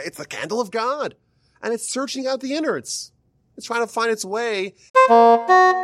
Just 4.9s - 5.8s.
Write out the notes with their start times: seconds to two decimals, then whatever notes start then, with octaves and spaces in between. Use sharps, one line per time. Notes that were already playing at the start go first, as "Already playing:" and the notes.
4.95 C5
5.09 A#3
5.49 F#4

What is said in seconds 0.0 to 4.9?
it's the candle of God, and it's searching out the innards. It's trying to find its way